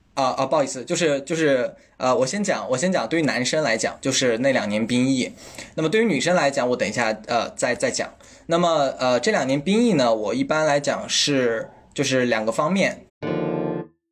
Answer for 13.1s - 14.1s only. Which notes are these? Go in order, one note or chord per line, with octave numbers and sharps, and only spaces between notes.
D#2 D3 F3